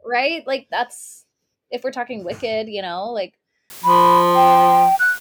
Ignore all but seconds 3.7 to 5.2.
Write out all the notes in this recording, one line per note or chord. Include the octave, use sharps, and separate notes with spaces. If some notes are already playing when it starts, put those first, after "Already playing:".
F3 B5
G5
F#6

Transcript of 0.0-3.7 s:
right? Like that's if we're talking wicked, you know, like